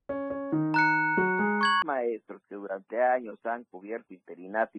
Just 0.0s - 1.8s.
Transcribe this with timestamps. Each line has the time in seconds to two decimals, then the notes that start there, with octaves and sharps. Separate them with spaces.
0.09 C#4
0.30 C#4
0.52 D#3 D#4
0.74 A#5 F#6 C#7
1.17 F#3 F#4
1.39 G#3 G#4
1.61 C#6 G#6 F#7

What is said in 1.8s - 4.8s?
maestros que durante años han cubierto interinato